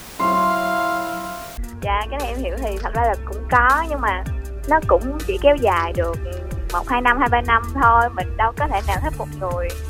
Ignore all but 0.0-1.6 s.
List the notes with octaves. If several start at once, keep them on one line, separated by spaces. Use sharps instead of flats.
F#3 E4 F5 C6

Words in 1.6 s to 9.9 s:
dạ cái này em hiểu thì thật ra là cũng có nhưng mà nó cũng chỉ kéo dài được một hai năm hai ba năm thôi mình đâu có thể nào thích một người